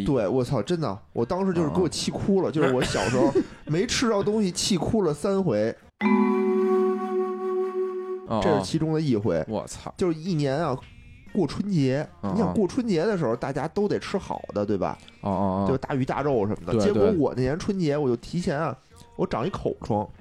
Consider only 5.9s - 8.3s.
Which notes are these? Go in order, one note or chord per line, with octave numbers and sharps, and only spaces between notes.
G#3 A3 B3 F#4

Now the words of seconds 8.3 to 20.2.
这是其中的一回。我操，就是一年啊。过春节，你想过春节的时候，大家都得吃好的，对吧？哦哦就大鱼大肉什么的。结果我那年春节，我就提前啊，我长一口疮。